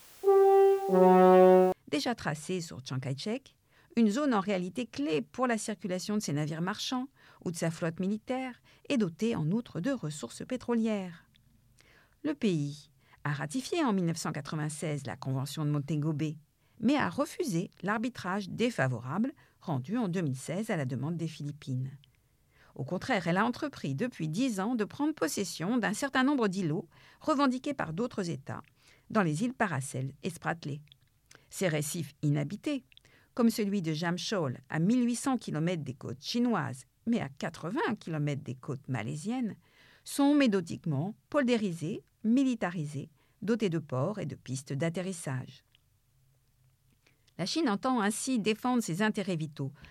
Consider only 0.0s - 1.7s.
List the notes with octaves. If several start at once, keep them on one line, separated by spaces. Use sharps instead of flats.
G4
F#3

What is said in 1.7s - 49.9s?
déjà tracée sur Chiang Kai-shek, une zone en réalité clé pour la circulation de ses navires marchands ou de sa flotte militaire, et dotée en outre de ressources pétrolières. Le pays a ratifié en 1996 la Convention de Montego Bay, mais a refusé l'arbitrage défavorable rendu en 2016 à la demande des Philippines. Au contraire, elle a entrepris depuis dix ans de prendre possession d'un certain nombre d'îlots revendiqués par d'autres États dans les îles Paracel et Spratly. Ces récifs inhabités comme celui de Jamshol à 1800 km des côtes chinoises, mais à 80 km des côtes malaisiennes, sont méthodiquement poldérisés, militarisés, dotés de ports et de pistes d'atterrissage. La Chine entend ainsi défendre ses intérêts vitaux